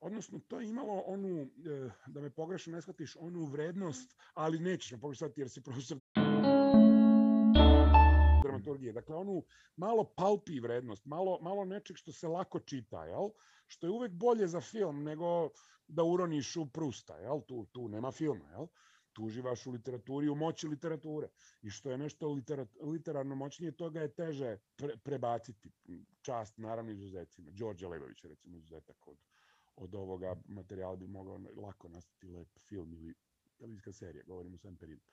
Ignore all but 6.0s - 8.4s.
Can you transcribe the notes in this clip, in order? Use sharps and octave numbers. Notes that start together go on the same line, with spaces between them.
G#2 D3
C#4
A3
D2 D4 D#4 A4
A5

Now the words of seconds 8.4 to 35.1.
dramaturgije. Dakle, onu malo palpi vrednost, malo, malo nečeg što se lako čita, jel? Što je uvek bolje za film nego da uroniš u Prusta, jel? Tu, tu nema filma, jel? tu uživaš u literaturi, u moći literature. I što je nešto literat, literarno moćnije, toga je teže pre, prebaciti. Čast, naravno, izuzecima. Đorđe Levović je, recimo, izuzetak od, od ovoga materijala bi mogao lako nastati lep film ili televizijska serija, govorimo o svem periodu.